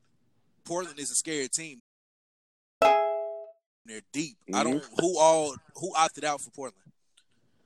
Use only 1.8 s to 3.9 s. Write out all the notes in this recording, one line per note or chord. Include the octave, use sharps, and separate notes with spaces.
G#4 E5